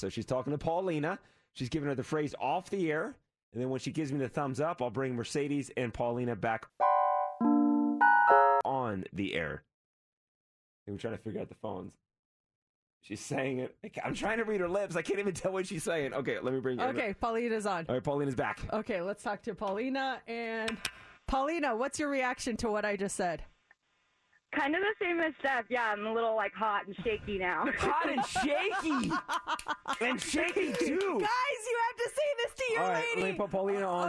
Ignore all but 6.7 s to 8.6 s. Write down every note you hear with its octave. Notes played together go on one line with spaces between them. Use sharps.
D5 F#5 G5 B5 C6
A#3 D4
G#5 A#5 B5 F#6
G#4 C#5 F5 A#5 E6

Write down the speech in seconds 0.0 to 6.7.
So she's talking to Paulina. She's giving her the phrase off the air, and then when she gives me the thumbs up, I'll bring Mercedes and Paulina back